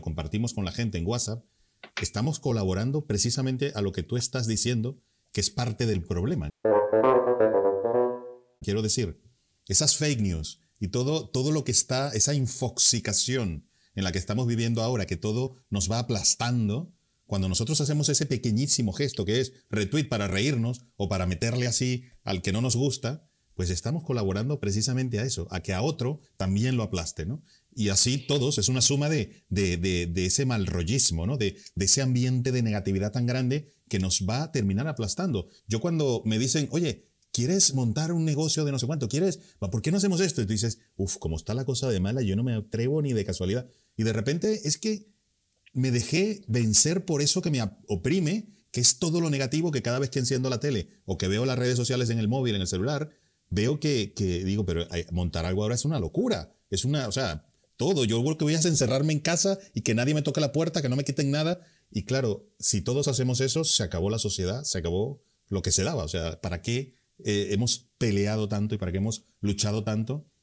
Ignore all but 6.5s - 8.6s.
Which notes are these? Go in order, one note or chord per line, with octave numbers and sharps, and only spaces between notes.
A2
G#2
A2
C3
B2
B2
A2
G2
G2
A#2
B2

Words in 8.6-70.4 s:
Quiero decir, esas fake news y todo, todo lo que está, esa infoxicación en la que estamos viviendo ahora, que todo nos va aplastando, cuando nosotros hacemos ese pequeñísimo gesto que es retweet para reírnos o para meterle así al que no nos gusta, pues estamos colaborando precisamente a eso, a que a otro también lo aplaste, ¿no? Y así todos, es una suma de, de, de, ese malrollismo, ¿no? De, de, ese ambiente de negatividad tan grande que nos va a terminar aplastando. Yo cuando me dicen, oye, ¿quieres montar un negocio de no sé cuánto? ¿Quieres? ¿Por qué no hacemos esto? Y tú dices, uff, como está la cosa de mala, yo no me atrevo ni de casualidad. Y de repente es que me dejé vencer por eso que me oprime, que es todo lo negativo que cada vez que enciendo la tele o que veo las redes sociales en el móvil, en el celular, veo que, digo, pero montar algo ahora es una locura. Es una, o sea, todo. Yo creo que voy a encerrarme en casa y que nadie me toque la puerta, que no me quiten nada. Y claro, si todos hacemos eso, se acabó la sociedad, se acabó lo que se daba. O sea, ¿para qué eh, hemos peleado tanto y para qué hemos luchado tanto?